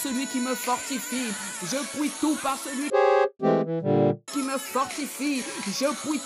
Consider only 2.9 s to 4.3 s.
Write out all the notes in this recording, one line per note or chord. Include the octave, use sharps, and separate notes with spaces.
G4 G#4 C5 C#5
E3 G#3 A3 C4 G4
E3
A#2 D3 G3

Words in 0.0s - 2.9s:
celui qui me fortifie. Je puis tout par celui